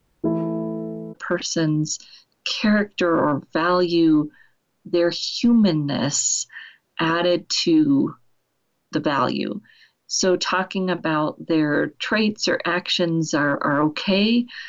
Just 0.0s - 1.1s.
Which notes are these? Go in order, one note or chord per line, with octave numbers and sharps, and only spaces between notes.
E3 A3 E4 A4